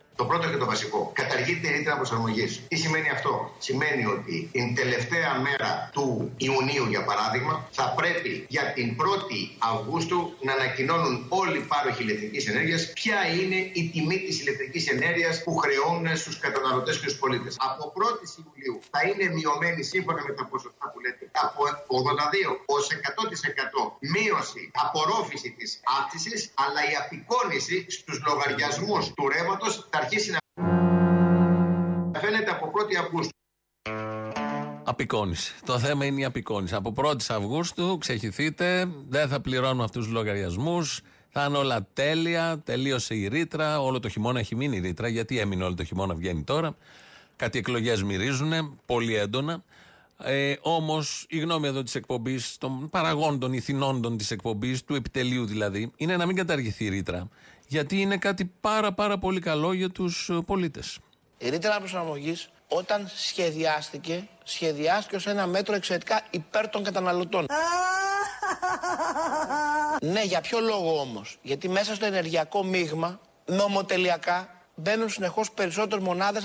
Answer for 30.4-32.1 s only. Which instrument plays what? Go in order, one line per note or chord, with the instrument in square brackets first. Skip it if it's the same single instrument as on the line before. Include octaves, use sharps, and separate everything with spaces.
[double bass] F#2 F3